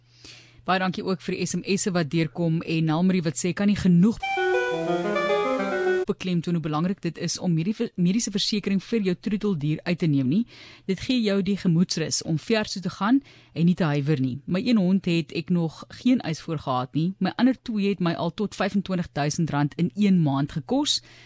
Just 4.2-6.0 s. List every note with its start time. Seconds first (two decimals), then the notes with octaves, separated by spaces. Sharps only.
4.23 G5
4.37 F#4
4.54 B4
4.73 E3
4.87 F3
5.04 G#3
5.15 D5
5.29 G#4
5.45 C4
5.59 G3
5.71 F#4
5.86 F#4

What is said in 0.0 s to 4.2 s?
Baie dankie ook vir die SMS'e wat deurkom en Nelmarie wat sê kan nie genoeg